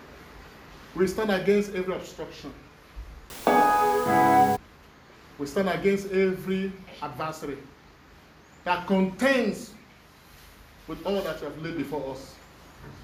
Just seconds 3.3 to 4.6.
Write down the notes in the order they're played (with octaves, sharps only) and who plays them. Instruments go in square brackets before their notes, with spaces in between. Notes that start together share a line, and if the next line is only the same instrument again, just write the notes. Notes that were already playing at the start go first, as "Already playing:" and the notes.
[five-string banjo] B3 [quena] G#4 [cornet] G#5
[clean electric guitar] C#2 G#2 G#4 [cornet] E4 [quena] F#5